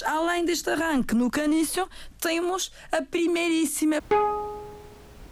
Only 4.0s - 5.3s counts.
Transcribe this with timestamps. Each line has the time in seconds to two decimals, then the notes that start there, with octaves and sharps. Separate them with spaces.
4.11 G#4